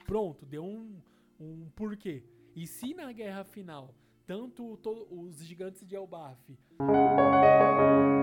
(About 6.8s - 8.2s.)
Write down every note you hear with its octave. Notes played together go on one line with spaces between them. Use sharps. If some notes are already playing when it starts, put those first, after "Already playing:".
Already playing: C#3
G#3
F#5
C#3
C#5
G#3
F#5
C#3 D#5
G#3 C#5
C#3 D#5
G#3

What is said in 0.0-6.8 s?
Pronto, deu um, um porquê. E se na guerra final, tanto to, os gigantes de Elbaf